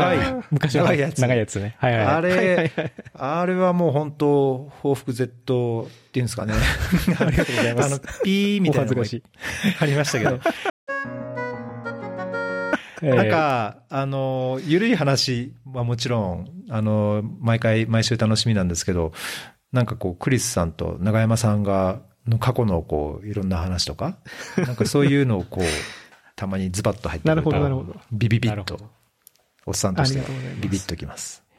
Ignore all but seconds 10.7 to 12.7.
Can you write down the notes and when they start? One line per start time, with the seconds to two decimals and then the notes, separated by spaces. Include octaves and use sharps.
10.89 C#4 C#5
11.04 B2
11.20 B2
11.36 B3 B4
11.53 A#2
11.69 A#2
11.85 C#4 A#4
12.01 F#3 G#4
12.18 F#3 F#4
12.33 C#4 A#4
12.49 F#3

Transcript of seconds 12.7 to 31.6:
なんか、あの、ゆるい話はもちろん、あの、毎回、毎週楽しみなんですけど、なんかこう、クリスさんと長山さんが、の過去のこう、いろんな話とか、なんかそういうのをこう、たまにズバッと入ってなるほど、なるほど。ビビビッと。おっさんとしてビビッときます。